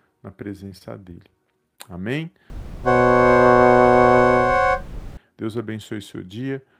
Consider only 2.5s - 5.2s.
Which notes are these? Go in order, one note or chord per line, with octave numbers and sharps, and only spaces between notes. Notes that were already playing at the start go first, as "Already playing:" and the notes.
B2 C5 C#5 F#5